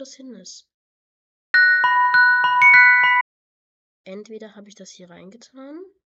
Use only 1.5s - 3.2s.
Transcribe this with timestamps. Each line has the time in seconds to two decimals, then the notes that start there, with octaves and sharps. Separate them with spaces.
1.54 F#6 A#6
1.84 B5
2.14 F#6
2.44 B5
2.62 C#7
2.74 F#6 B6
3.04 B5